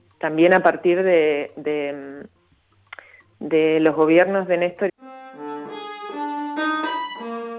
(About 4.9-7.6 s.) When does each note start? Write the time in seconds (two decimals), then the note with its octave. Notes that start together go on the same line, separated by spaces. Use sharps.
5.00 C4
5.37 D3
5.69 G#4
6.12 D4
6.57 D#4
6.86 B5
7.19 A#3